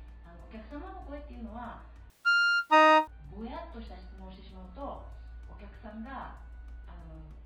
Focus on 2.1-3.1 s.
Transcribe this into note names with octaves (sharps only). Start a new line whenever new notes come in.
F6
D#4 A#5 D#6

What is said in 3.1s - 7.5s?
ぼやっとした質問をしてしまうとお客さんがあの、